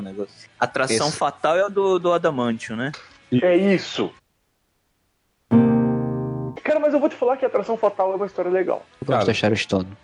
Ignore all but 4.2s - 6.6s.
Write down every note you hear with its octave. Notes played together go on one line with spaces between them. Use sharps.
D#2 C3 A#3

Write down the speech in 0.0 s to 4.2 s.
O negócio. Atração Esse. Fatal é o do, do Adamantio, né? É isso.